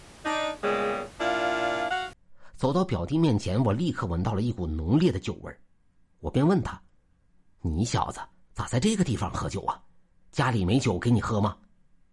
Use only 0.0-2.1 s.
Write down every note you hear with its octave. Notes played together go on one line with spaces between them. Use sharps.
D4 D#4
A#2 C#3 G3 G#3 B3
A#2 D4 E4 F4 F5
F#4 F5 F#5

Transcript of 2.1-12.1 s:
走到表弟面前，我立刻闻到了一股浓烈的酒味我便问他：“你小子咋在这个地方喝酒啊？家里没酒给你喝吗？”